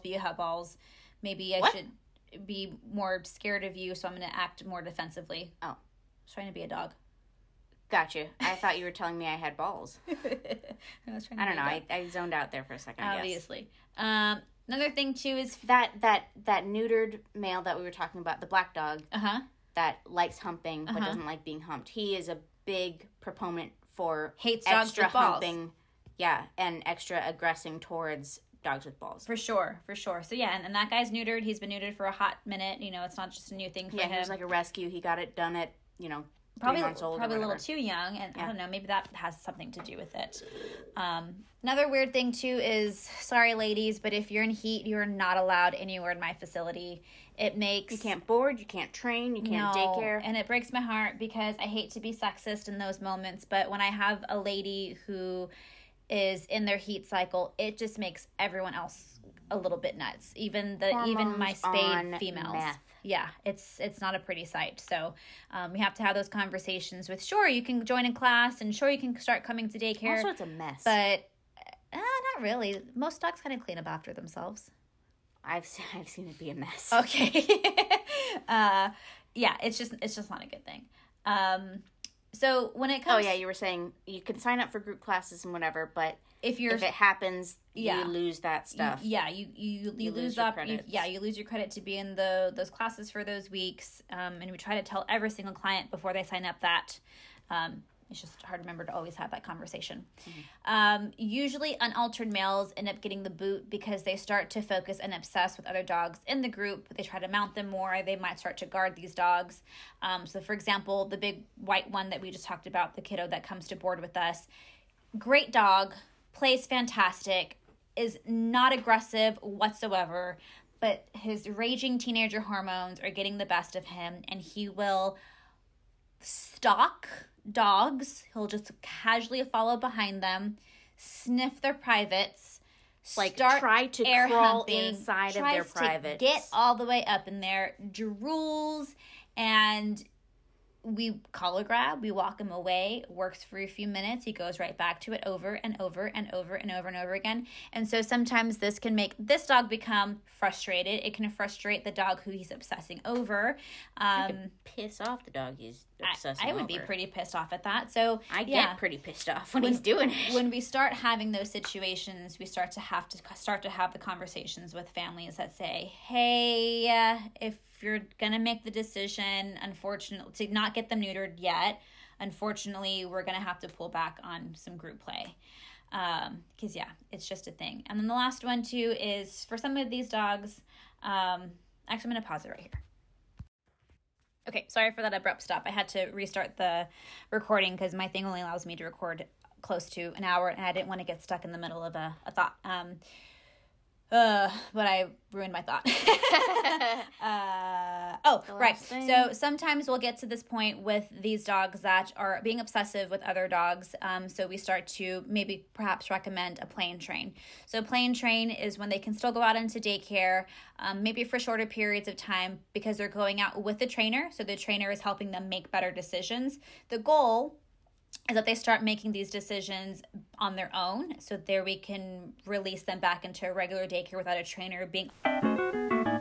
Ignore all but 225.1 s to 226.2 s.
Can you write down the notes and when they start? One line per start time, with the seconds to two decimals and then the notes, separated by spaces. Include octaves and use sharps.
225.25 C4 D4 D#5 E5 G5
225.42 F#3 A3 C#4 F#4 C5 D#5
225.56 F#4 C5
225.73 B3 G#4
225.91 A3 A#3 F#4 E5
226.05 A2 A#3 D#4 E4 D5 G#5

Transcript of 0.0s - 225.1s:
but you have balls. Maybe I What? should be more scared of you, so I'm going to act more defensively. Oh. I was trying to be a dog. Gotcha. I thought you were telling me I had balls. I was trying I don't know. I, I zoned out there for a second. Obviously. Um, another thing, too, is. That that that neutered male that we were talking about, the black dog Uh huh. that likes humping but Uh-huh. doesn't like being humped. He is a big proponent for Hates dogs extra with balls. Yeah, and extra aggressing towards dogs with balls. For sure, for sure. So yeah, and, and that guy's neutered. He's been neutered for a hot minute. You know, it's not just a new thing for Yeah, he him. was like a rescue. He got it done at you know probably three months old. or probably a little too young, and I don't know. Maybe that has something to do with it. Um, another weird thing too is, sorry, ladies, but if you're in heat, you are not allowed anywhere in my facility. It makes You can't board. You can't train. You can't no, daycare. and it breaks my heart because I hate to be sexist in those moments, but when I have a lady who is in their heat cycle, it just makes everyone else a little bit nuts. Even the even my Hormones spayed females. meth. Yeah, it's it's not a pretty sight. So um, we have to have those conversations with. Sure, you can join a class, and sure you can start coming to daycare, also, it's a mess. but uh, not really. Most dogs kind of clean up after themselves. I've se- I've seen it be a mess. Okay. uh, yeah, it's just it's just not a good thing. Um, so when it comes, Oh yeah, you were saying you can sign up for group classes and whatever, but if you're if it happens, Yeah. you lose that stuff. yeah, you you, you, lose, lose your up. You, yeah, you lose your credit to be in the those classes for those weeks. Um, and we try to tell every single client before they sign up that. Um, it's just hard to remember to always have that conversation. Um, usually, unaltered males end up getting the boot because they start to focus and obsess with other dogs in the group. They try to mount them more. They might start to guard these dogs. Um, so, for example, the big white one that we just talked about, the kiddo that comes to board with us, great dog, plays fantastic, is not aggressive whatsoever, but his raging teenager hormones are getting the best of him, and he will stalk dogs. He'll just casually follow behind them, sniff their privates, Like, start try to air crawl humping, inside of their privates. Get all the way up in there, drools, and we collar grab, we walk him away, works for a few minutes, he goes right back to it over and over and over and over and over again. And so sometimes this can make this dog become frustrated. It can frustrate the dog who he's obsessing over. Um, Piss off the dog he's I, obsessing I would be pretty pissed off at that. So I get yeah pretty pissed off when, he's doing it. when we start having those situations, we start to have to start to have the conversations with families that say, "Hey, uh, if you're gonna make the decision, unfortunately, to not get them neutered yet, unfortunately, we're gonna have to pull back on some group play." Um, because yeah, it's just a thing. And then the last one too is for some of these dogs. Um, actually, I'm gonna pause it right here. Okay, sorry for that abrupt stop. I had to restart the recording because my thing only allows me to record close to an hour, and I didn't want to get stuck in the middle of a, a thought. Um, uh, but I ruined my thought. uh, oh, right. thing. So sometimes we'll get to this point with these dogs that are being obsessive with other dogs. Um, so we start to maybe perhaps recommend a play and train. So play and train is when they can still go out into daycare, um, maybe for shorter periods of time because they're going out with the trainer. So the trainer is helping them make better decisions. The goal is that they start making these decisions on their own. So there we can release them back into a regular daycare without a trainer being